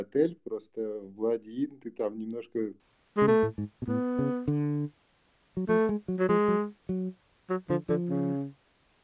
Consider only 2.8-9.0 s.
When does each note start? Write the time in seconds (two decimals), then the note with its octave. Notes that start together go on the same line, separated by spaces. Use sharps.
3.17 C#3 G#3
3.27 B2 A3
3.43 A2
3.58 G#2
3.82 B2
3.88 A2 B3
4.19 C#3
4.48 D3
5.57 F#3
5.69 F3 A3
5.89 G#3
6.08 F#3
6.19 F#3
6.29 F3 G#3
6.48 F#3
6.89 F#3
7.50 F#3
7.70 D3 F3
7.89 D3 F3
8.09 C#3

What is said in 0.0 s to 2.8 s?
отель, просто в Владиин ты там немножко